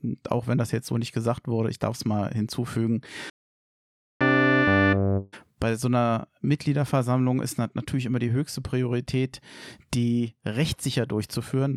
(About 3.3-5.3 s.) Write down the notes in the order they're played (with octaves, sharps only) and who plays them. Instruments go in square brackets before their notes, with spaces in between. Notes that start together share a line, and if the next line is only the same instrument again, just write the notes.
[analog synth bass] C3 [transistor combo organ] D4
[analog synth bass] G2